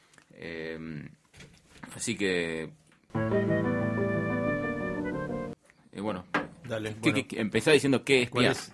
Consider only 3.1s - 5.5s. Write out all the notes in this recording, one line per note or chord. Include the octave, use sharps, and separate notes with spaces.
A2 C#5
G3 D#5
E3 D#5
B3 D5
A2
G3
E3
B3
D3
A#3
F#3
D4
B4
D3 C5
A#3 C5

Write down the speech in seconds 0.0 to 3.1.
Eh, así que,